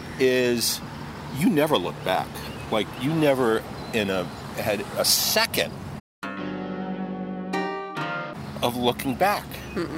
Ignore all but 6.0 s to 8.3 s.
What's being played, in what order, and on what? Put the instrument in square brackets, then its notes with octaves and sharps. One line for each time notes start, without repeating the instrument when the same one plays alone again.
[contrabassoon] C2 [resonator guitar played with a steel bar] G2
[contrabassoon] G1 [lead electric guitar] F#3
[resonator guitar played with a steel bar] D#4 G4
[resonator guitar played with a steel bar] D#3 F3 [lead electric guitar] B3 F4